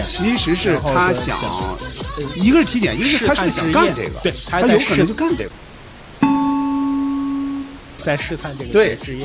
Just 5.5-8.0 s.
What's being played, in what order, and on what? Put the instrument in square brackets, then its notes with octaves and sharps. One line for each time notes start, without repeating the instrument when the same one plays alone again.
[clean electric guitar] C#4 A5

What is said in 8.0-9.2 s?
在试探这个对职业。